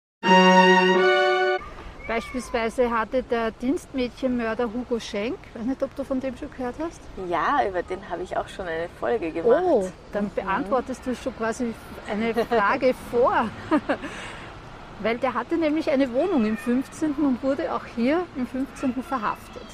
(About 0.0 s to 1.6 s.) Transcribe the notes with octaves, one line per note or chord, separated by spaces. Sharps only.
F#3 F#4 A#5
F#4 D5 F#5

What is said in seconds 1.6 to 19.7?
Beispielsweise hatte der Dienstmädchenmörder Hugo Schenk, ich weiß nicht, ob du von dem schon gehört hast? Ja, über den habe ich auch schon eine Folge gemacht. Oh, dann beantwortest du schon quasi eine Frage vor. Weil der hatte nämlich eine Wohnung im 15. und wurde auch hier im 15. verhaftet.